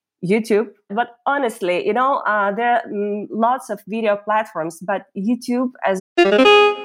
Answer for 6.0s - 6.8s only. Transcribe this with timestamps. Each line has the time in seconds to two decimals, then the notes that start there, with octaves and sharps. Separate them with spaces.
6.18 F4
6.25 G3
6.32 G#3
6.38 C4
6.45 G#4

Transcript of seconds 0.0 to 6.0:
YouTube. But honestly, you know, uh, there are mm, lots of video platforms, but YouTube as